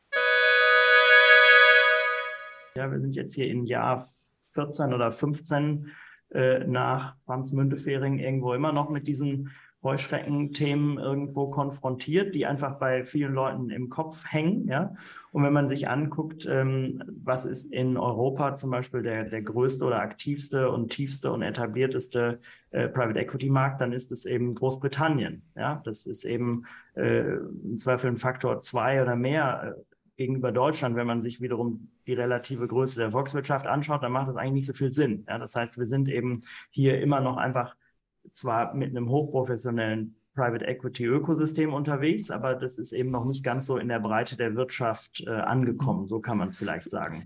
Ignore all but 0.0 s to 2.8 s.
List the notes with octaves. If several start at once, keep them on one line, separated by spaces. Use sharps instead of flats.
B4 C#5 D#5